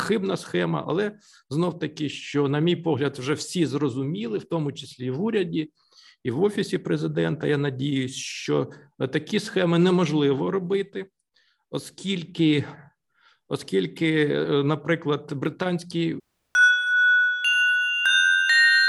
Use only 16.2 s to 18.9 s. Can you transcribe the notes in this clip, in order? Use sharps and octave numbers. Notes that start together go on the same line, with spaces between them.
F#6
F7
G6
A#6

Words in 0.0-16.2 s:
хибна схема, але знов таки, що, на мій погляд, вже всі зрозуміли, в тому числі і в уряді, і в офісі президента. Я надіюсь, що такі схеми неможливо робити, оскільки, оскільки, е, наприклад, британський